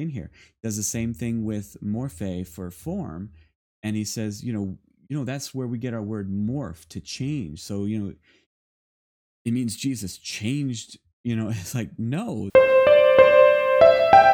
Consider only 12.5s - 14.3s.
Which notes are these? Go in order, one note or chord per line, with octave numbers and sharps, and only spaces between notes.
C5
D5
C5
E5
G5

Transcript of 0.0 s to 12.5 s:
in here. He does the same thing with morphe for form and he says you know you know that's where we get our word morph to change. So you know it means jesus changed you know it's like no